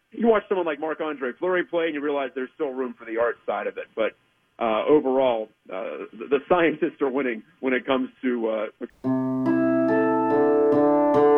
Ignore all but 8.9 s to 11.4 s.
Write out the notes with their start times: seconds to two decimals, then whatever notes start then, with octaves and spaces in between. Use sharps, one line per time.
9.04 C3
9.46 E4
9.88 A4
10.30 D3
10.72 D3
11.14 D3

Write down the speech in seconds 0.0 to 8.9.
You watch someone like Marc Andre Fleury play, and you realize there's still room for the art side of it. But uh, overall, uh, the, the scientists are winning when it comes to uh, when it